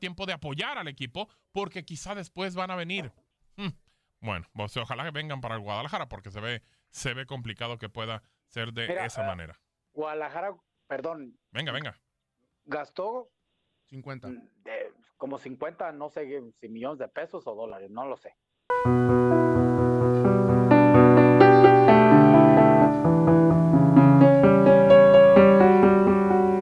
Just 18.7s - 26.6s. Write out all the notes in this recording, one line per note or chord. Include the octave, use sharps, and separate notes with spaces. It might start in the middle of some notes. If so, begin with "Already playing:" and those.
Already playing: B4
B2
B2
E4
B2
B2
B2
G3
B2
D4
B2
D4
G4
G4
A3
D3
E4
A3
D4
E3
E3
E3
C#3
C#3
C#4
G3
C#4
C#5
C#5
G3
F#4
G3
G3
F#4